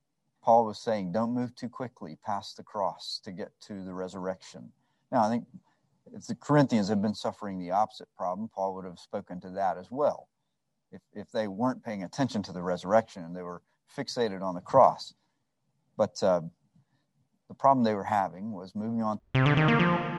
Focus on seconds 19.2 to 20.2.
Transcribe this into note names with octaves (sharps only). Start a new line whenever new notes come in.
C3
D3
D#3
A#3
F3